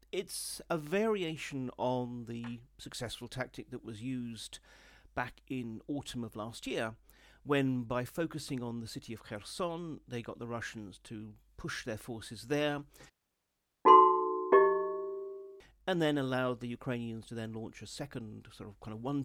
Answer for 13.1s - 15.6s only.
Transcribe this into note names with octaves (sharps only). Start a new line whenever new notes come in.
D#4 F#4 A4 C6
E4 G4 D#5 C#6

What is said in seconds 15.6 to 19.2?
and then allowed the Ukrainians to then launch a second sort of kind of one